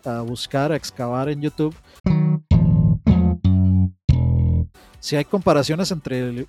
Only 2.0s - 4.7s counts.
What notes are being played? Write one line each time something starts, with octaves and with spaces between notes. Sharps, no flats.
D#3 F#3
D#1 G#1 F3
E2 F3 G#3 A3
F#2
E1 C#2